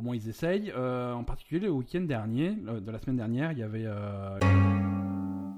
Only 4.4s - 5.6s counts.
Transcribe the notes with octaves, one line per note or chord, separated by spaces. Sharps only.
G2 A#3 C#4